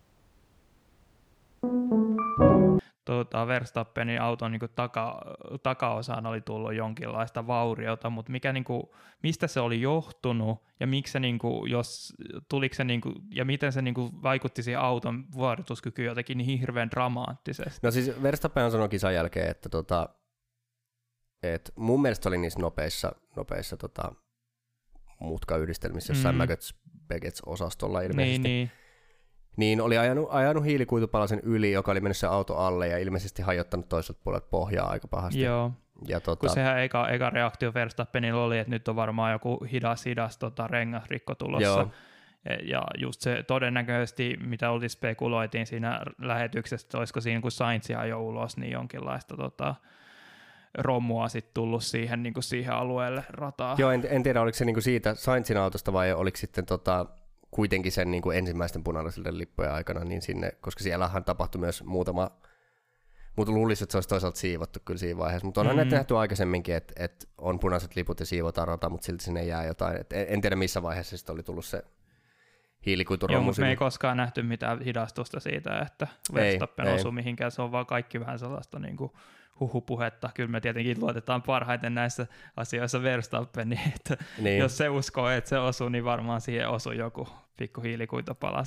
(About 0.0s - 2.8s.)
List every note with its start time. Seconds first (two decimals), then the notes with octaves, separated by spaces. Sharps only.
1.63 B3
1.92 A3
2.19 D6
2.37 C2 F2 D3 B3 D#4 C#5
2.49 D#3 G3 F#4